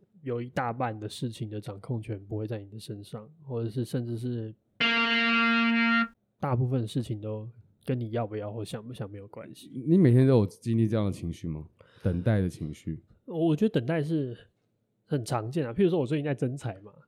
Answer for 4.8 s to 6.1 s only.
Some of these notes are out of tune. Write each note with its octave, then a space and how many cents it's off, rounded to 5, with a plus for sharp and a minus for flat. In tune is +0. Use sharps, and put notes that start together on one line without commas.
A#3 -20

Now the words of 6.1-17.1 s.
大部分事情都跟你要不要或想不想没有关系。你每天都有经历这样的情绪吗？等待的情绪？我觉得等待是很常见啊，譬如说我最近在增财嘛。